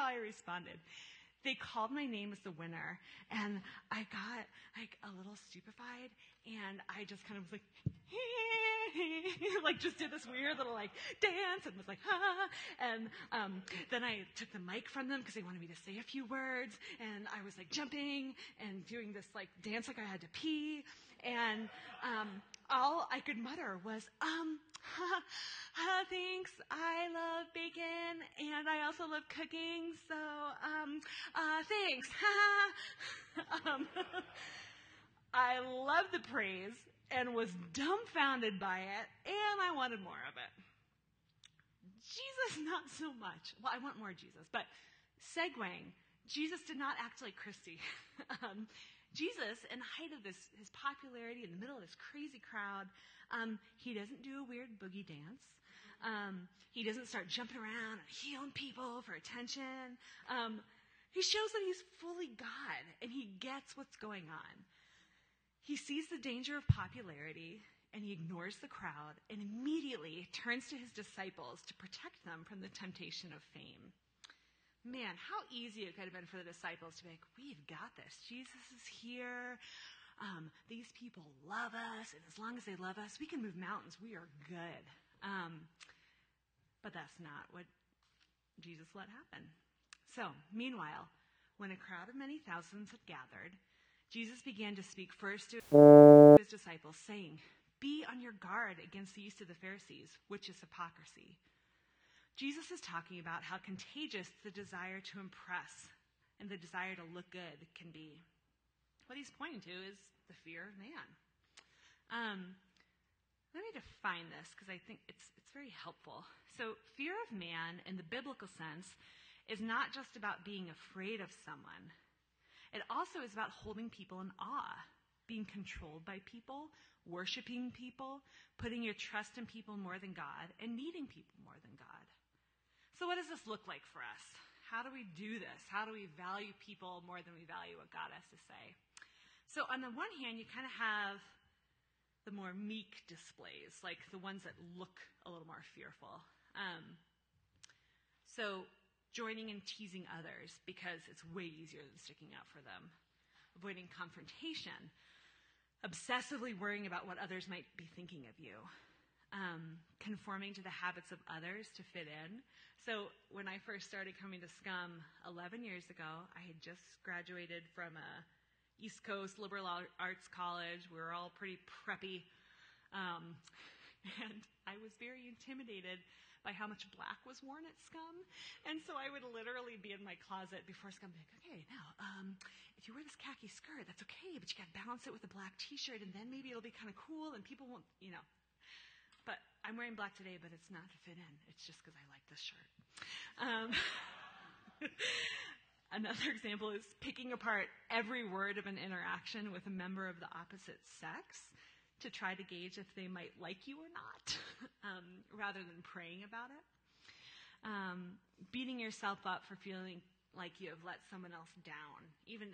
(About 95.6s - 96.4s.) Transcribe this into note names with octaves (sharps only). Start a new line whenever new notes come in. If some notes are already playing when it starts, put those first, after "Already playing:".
D3